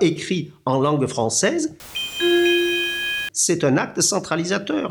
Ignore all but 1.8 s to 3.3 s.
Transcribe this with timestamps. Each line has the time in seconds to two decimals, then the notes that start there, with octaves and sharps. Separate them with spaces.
1.95 D#7 G7
2.20 F4 G#6
2.46 D#7 G7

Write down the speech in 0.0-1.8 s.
écrits en langue française.